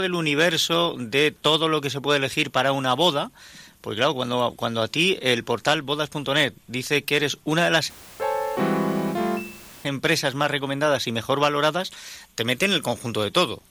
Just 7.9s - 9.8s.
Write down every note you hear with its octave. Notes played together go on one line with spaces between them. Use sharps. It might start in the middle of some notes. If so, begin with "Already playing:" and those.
A4 C5 C#5 G#5 A5
E3 G3 G#3 C4 F#4
G3 A3 F4
E7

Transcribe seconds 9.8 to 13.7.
empresas más recomendadas y mejor valoradas, te mete en el conjunto de todo.